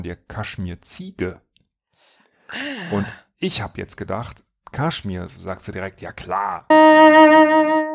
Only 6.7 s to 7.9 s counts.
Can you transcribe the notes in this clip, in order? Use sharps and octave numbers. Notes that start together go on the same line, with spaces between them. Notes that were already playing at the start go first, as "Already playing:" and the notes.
Already playing: D#4